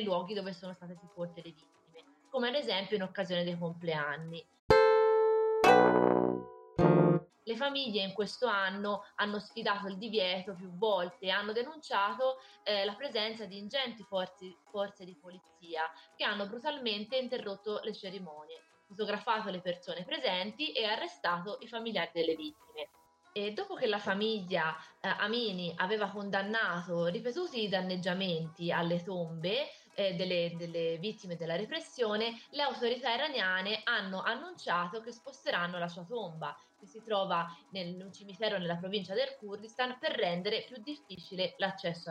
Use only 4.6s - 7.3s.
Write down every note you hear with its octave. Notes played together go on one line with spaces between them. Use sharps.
A4 C5
B1 F#4 G4 B4
D2 D#3 F3